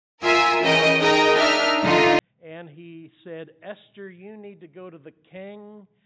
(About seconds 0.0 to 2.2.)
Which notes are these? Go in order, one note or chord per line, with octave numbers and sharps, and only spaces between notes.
F4 A#4 E5 G#5 E6
C#3 E3 A#4 D#5 G5
D#4 G#4 A#4 D#5 G5 A#5
D4 D#4 E5 F6
D3 D#4 F4